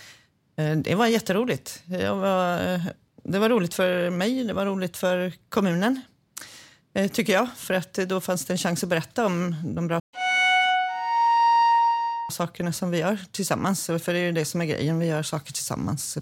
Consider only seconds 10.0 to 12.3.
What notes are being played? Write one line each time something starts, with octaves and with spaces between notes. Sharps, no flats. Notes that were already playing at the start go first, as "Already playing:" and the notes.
F#5
A#5